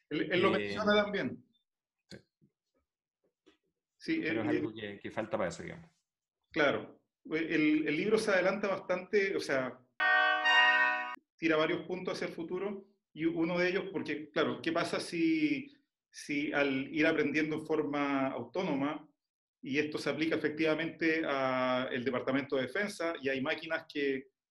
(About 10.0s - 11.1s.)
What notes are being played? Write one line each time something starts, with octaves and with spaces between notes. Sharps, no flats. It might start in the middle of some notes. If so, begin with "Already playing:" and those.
Already playing: A#3 D#4 F#4
B3 D#4 F#4 A#5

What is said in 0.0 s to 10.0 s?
Él, lo menciona eh, también. Sí. Pero es algo que, falta para eso, digamos. Claro. El, el, libro se adelanta bastante, o sea,